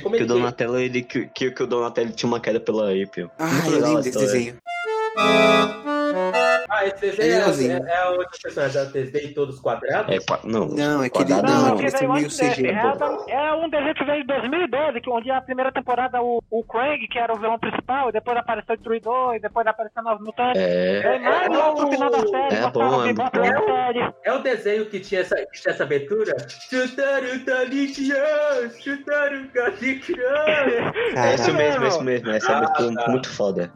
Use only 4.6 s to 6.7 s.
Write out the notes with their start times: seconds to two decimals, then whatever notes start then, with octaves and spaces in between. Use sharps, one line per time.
4.67 F5
4.86 A4
5.17 F2 G#3 E5 D6 D#6
5.85 D4
6.12 F#3
6.33 B3 E5 A5 F6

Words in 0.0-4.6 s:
Como é Que o que é? Donatello, ele, que, que, que o Donatello tinha uma queda pela April. Ah, Muito eu lembro desse desenho.